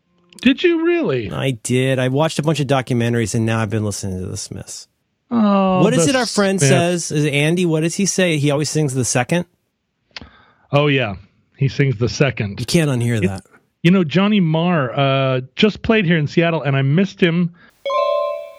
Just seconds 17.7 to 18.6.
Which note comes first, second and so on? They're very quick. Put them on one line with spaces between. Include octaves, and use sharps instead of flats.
C#5 C6 D5 E5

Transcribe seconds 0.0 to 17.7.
Did you really? I did. I watched a bunch of documentaries and now I've been listening to the Smiths. Oh, What is it our friend Smith. says? Is it Andy, what does he say? He always sings the second. Oh yeah, he sings the second. You can't unhear that. You know, Johnny Marr uh, just played here in Seattle, and I missed him.